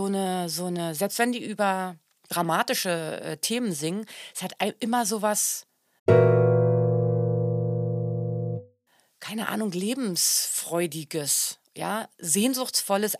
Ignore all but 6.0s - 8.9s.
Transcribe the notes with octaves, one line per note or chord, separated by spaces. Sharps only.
A#2 E3 F#4 A#4 E5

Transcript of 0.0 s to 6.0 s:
eine, so eine, selbst wenn die über dramatische äh, Themen singen, es hat immer so was,